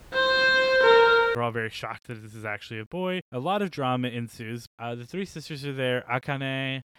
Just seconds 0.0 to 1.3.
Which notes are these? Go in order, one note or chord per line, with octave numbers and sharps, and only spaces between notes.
C5
A#4